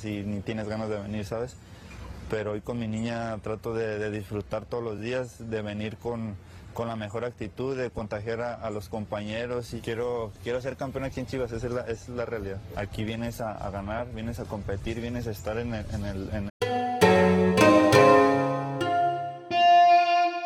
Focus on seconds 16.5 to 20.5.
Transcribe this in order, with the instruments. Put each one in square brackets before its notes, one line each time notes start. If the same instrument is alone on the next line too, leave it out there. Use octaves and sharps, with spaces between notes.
[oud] B3
F#2 F#3 A4
C4 D#4
C#3 C5
F4
[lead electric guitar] F4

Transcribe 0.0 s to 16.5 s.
y ni tienes ganas de venir, ¿sabes? Pero hoy con mi niña trato de, disfrutar todos los días, de venir con, con la mejor actitud, de contagiar a, los compañeros y quiero, quiero ser campeón aquí en Chivas, esa es la, es la realidad. Aquí vienes a, ganar, vienes a competir, vienes a estar en el, en el, en